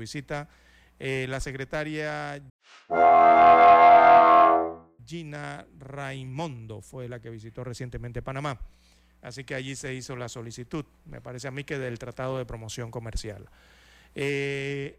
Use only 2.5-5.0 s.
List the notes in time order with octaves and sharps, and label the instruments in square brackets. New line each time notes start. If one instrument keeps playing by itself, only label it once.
[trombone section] E2 [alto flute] F5